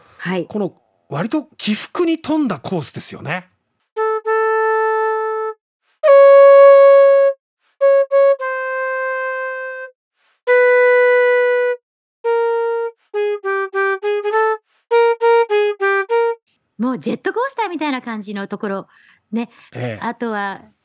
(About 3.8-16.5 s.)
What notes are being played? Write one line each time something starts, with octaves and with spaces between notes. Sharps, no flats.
A4
A4
D#5
C#5
C#5
C#5
C5
B4
A#4
G#4
G4
G4
G#4
G#4
A4
A#4
A#4
G#4
G4
A#4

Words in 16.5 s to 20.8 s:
もうジェットコースターみたいな感じのところ。ね、ええ、あとは